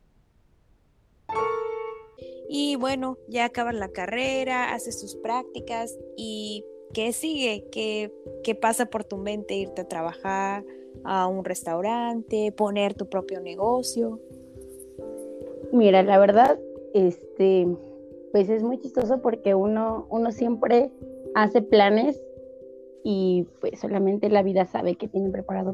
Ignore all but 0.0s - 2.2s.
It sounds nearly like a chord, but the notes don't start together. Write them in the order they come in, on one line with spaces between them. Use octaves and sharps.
A5 A4 C#6 A#4